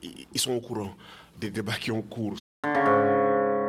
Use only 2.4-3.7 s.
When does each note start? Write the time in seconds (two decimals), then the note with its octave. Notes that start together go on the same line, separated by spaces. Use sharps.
2.64 D3
2.75 C#3
2.86 G#2